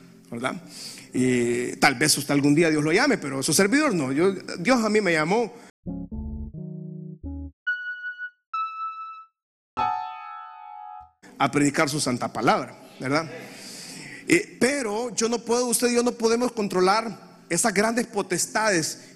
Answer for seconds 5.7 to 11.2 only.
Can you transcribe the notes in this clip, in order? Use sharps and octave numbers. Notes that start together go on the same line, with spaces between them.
D1 F3 G#3 C#4
E1 C#2 A3
D#3 F#3
D#2 C#4
F#6
E6
F#5 G#5 A5 D#6 E6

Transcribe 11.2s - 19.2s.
a predicar su santa palabra, ¿verdad? Pero yo no puedo, usted y yo no podemos controlar esas grandes potestades